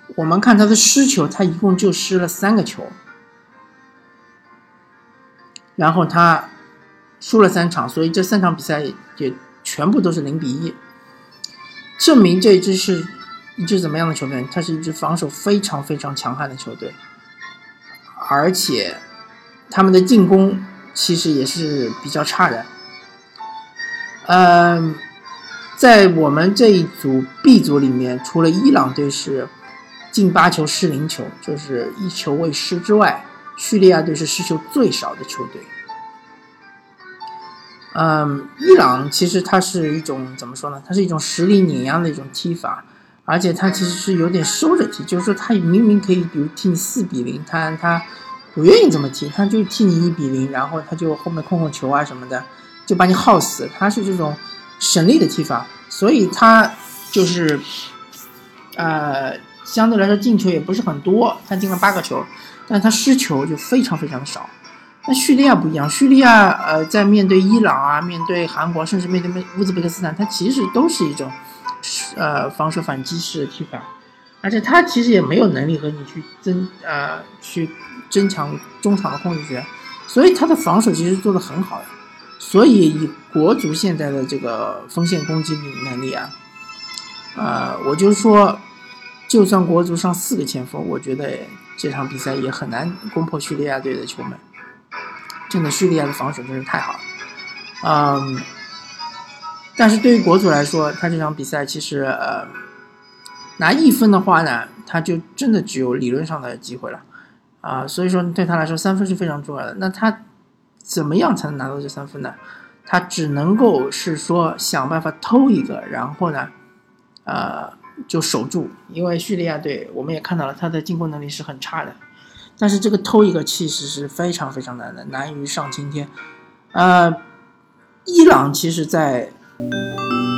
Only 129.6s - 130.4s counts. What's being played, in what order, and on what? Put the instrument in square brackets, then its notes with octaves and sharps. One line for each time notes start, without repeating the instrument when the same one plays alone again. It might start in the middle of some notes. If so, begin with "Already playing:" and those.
Already playing: [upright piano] B2 D4
[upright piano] G3 [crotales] G6
[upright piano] G4
[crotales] D6
[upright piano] B2 [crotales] E6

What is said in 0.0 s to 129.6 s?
我们看他的失球，他一共就失了三个球，然后他输了三场，所以这三场比赛也全部都是零比一，证明这支是一支怎么样的球队？它是一支防守非常非常强悍的球队，而且他们的进攻其实也是比较差的，嗯。在我们这一组 B 组里面，除了伊朗队是 进八球失零球，就是一球未失之外，叙利亚队是失球最少的球队。嗯，伊朗其实它是一种怎么说呢？它是一种实力碾压的一种踢法，而且它其实是有点收着踢，就是说它明明可以，比如踢你四比零，它它不愿意这么踢，他就踢你一比零，然后他就后面控控球啊什么的，就把你耗死。他是这种。省力的踢法，所以他就是，呃，相对来说进球也不是很多，他进了八个球，但他失球就非常非常的少。那叙利亚不一样，叙利亚呃，在面对伊朗啊，面对韩国，甚至面对乌兹别克斯坦，他其实都是一种，呃，防守反击式的踢法，而且他其实也没有能力和你去增呃去增强中场的控制权，所以他的防守其实做的很好的。所以以国足现在的这个锋线攻击能力啊，呃，我就说，就算国足上四个前锋，我觉得这场比赛也很难攻破叙利亚队的球门。真的，叙利亚的防守真是太好了。嗯，但是对于国足来说，他这场比赛其实呃拿一分的话呢，他就真的只有理论上的机会了啊。所以说对他来说，三分是非常重要的。那他。怎么样才能拿到这三分呢？他只能够是说想办法偷一个，然后呢，呃，就守住。因为叙利亚队我们也看到了，他的进攻能力是很差的。但是这个偷一个其实是非常非常难的，难于上青天。呃，伊朗其实，在